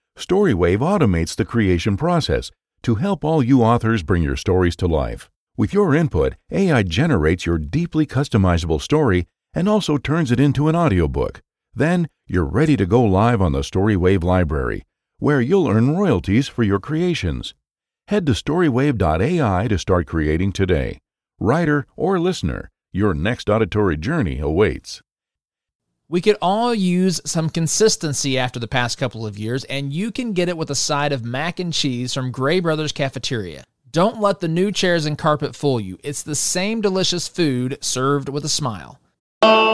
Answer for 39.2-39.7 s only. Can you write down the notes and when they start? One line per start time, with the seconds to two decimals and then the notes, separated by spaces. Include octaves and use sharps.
39.43 A3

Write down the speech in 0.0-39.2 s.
Storywave automates the creation process to help all you authors bring your stories to life. With your input, AI generates your deeply customizable story and also turns it into an audiobook. Then you're ready to go live on the Storywave library, where you'll earn royalties for your creations. Head to storywave.ai to start creating today. Writer or listener, your next auditory journey awaits. We could all use some consistency after the past couple of years, and you can get it with a side of mac and cheese from Gray Brothers Cafeteria. Don't let the new chairs and carpet fool you. It's the same delicious food served with a smile.